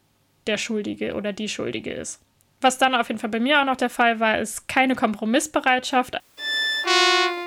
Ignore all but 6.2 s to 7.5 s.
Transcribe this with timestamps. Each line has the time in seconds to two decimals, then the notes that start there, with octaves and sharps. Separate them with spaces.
6.41 A6
6.87 F4 F#4